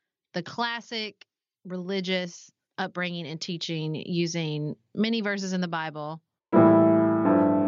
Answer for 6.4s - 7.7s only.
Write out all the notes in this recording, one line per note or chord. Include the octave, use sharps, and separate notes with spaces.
A2 E3 G3 A#3 E4
G2 F3 A3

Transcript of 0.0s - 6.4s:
the classic religious upbringing and teaching using many verses in the Bible